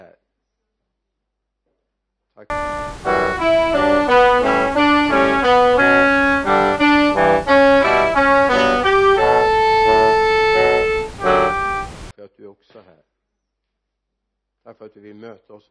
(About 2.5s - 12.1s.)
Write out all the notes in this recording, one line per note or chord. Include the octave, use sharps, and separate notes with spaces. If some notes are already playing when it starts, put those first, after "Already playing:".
Already playing: D4
F#2 E3 G3 F#4
E4
G2 F#3 D4
B3
A2 E3 G3 C#4
D4
A2 G3 C#4
B3
B2 F#3 C#4
G2 D3 G3 D4
D4
G2 E3 G3
C#4
B2 G3 E4
C#4
G2 F#3 B3
G4
B2 F#3 A4
A2 F#3
B2 F#3
F#2 D3 F#3 G4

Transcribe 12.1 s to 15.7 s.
för att du är också här tack för att du vill möta oss